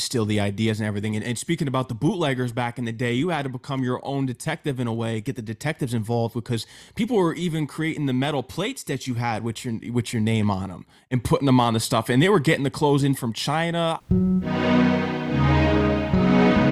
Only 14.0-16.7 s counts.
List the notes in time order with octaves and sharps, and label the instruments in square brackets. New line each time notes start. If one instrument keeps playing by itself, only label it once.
[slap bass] F#3
[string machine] F#2 D#3 B3 D#4
D#2 C#3 G#3 D#4
[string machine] C#3 B3 D#4 [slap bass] F#3
[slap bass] G#3